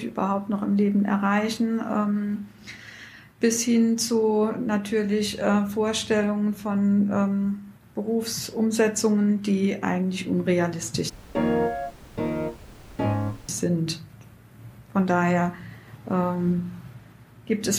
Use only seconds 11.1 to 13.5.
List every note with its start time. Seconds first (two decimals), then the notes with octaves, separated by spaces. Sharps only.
11.35 F2 D#3 A#3 D#4 C#5 F5
12.17 F2 D#3 A#3 D#4
12.99 G#2 D#3 C#4 D#5 G#5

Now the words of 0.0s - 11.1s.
überhaupt noch im Leben erreichen? Ähm, bis hin zu natürlich äh, Vorstellungen von Berufsumsetzungen, die eigentlich unrealistisch